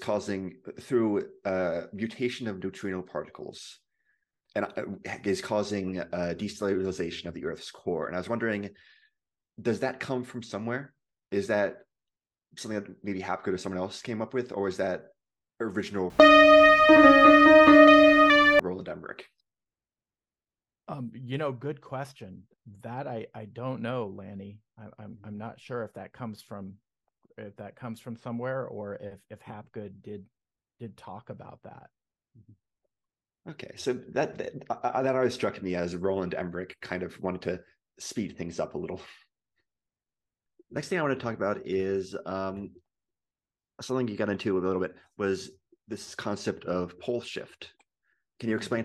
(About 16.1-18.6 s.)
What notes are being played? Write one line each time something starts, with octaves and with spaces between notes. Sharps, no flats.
D4 D#5
D#4
D4
C#4
D4
D#4
D4
D#5
D5